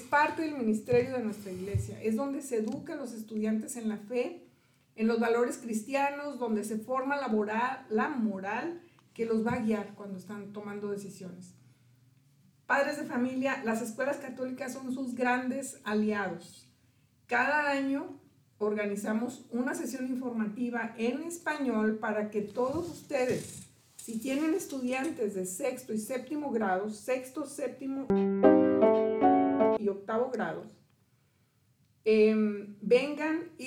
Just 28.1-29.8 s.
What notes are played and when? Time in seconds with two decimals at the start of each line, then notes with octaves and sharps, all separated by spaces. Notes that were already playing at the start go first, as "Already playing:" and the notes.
Already playing: G3
28.43 C4 D#4 G4
28.82 A3
29.21 C#4 F#4
29.60 A3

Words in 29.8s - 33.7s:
y octavo grados, em, vengan y